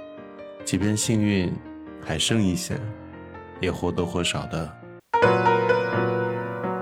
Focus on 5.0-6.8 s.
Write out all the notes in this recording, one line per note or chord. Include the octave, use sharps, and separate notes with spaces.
A#4
A#2 F#3 B4
A#4
B4
A#2 F#3
F#3